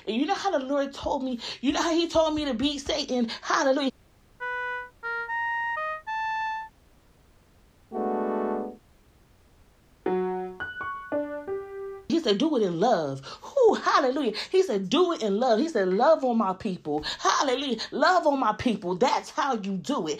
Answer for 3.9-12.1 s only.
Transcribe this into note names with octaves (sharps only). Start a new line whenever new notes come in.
B4
A#4
A#5
D#5
A5
G#3 A3 B3 D4 F#4
F#3
F#6
C#6
D4
G4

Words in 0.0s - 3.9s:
And you know how the Lord told me? You know how he told me to beat Satan? Hallelujah.